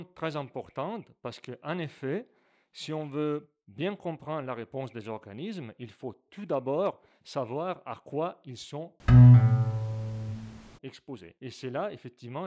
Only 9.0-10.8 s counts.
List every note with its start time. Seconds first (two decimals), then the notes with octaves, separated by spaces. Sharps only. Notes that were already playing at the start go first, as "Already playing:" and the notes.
9.08 B2
9.34 A2